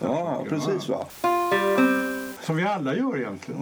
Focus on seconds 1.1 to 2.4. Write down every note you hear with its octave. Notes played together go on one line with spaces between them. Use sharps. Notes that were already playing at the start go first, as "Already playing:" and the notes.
F4
G3
C4